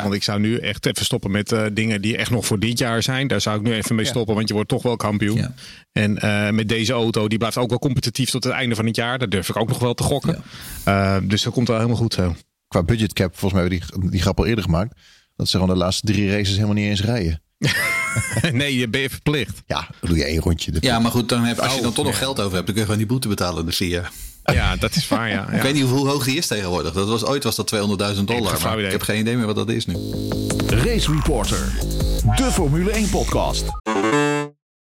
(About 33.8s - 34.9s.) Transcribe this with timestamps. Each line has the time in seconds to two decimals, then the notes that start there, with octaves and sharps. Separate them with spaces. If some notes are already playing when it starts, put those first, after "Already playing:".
33.87 A2
33.95 G2
34.03 A2
34.11 D3